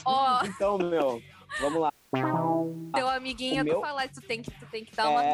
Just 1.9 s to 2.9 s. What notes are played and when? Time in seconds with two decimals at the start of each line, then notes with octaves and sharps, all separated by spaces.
2.13 C3
2.23 D#4
2.33 E3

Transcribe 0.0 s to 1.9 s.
Ó, Então, meu, vamos lá.